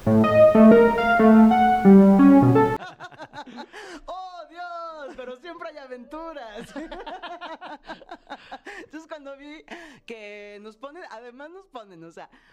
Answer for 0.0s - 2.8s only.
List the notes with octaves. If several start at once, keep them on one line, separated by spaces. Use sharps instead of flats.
A2
D#5
A3
A#4
F5
A3
F#5
G3
C#4
B2
A4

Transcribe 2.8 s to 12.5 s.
¡Oh, Dios! Pero siempre hay aventuras. Entonces cuando vi que nos ponen, además nos ponen, o sea,